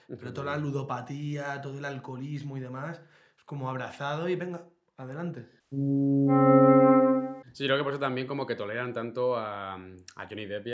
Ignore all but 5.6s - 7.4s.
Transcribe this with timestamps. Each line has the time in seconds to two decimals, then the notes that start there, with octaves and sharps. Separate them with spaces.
5.73 C#3
6.23 C4